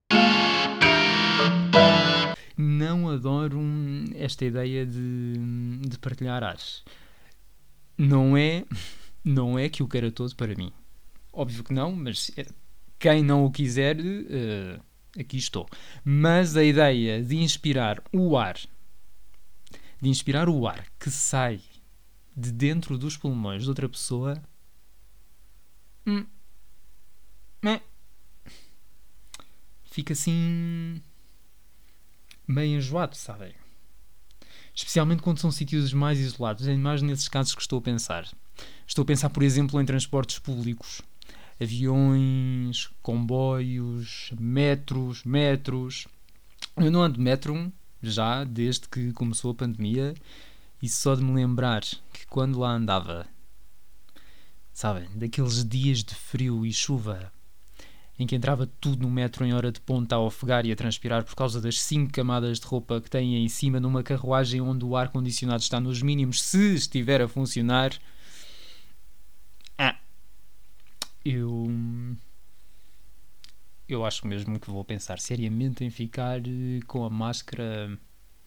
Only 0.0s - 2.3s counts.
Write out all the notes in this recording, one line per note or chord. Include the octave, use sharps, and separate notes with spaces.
G#3 A#3 C#4 F4 A4 F5
E3 D4 G4 A#4 E5 G6 C#7 D7
F3 A4
G2 D3 E3 G3 B4 D5 E5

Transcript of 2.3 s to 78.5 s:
não adoro esta ideia de, de partilhar ares. Não é, não é que o queira todo para mim. Óbvio que não, mas é, quem não o quiser, uh, aqui estou. Mas a ideia de inspirar o ar, de inspirar o ar que sai de dentro dos pulmões de outra pessoa. Hum, hum, fica assim. meio enjoado, sabem? Especialmente quando são sítios mais isolados, é mais nesses casos que estou a pensar. Estou a pensar, por exemplo, em transportes públicos aviões, comboios, metros, metros. Eu não ando de metro já desde que começou a pandemia e só de me lembrar que quando lá andava, sabem, daqueles dias de frio e chuva em que entrava tudo no metro em hora de ponta a ofegar e a transpirar por causa das cinco camadas de roupa que têm em cima numa carruagem onde o ar-condicionado está nos mínimos, se estiver a funcionar eu eu acho mesmo que vou pensar seriamente em ficar eh, com a máscara